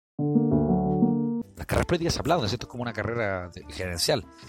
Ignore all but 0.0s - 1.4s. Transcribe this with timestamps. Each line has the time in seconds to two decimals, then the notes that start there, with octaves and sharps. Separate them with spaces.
0.19 D3
0.35 A#3
0.51 D2
0.68 F#3
0.85 D3
1.01 A#3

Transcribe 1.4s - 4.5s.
Las carreras políticas se aplauden. Esto es como una carrera gerencial.